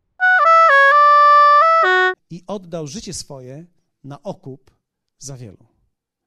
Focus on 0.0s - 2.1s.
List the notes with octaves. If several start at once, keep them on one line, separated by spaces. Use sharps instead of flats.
F#5
D5
E5
C#5
D5
E5
F#4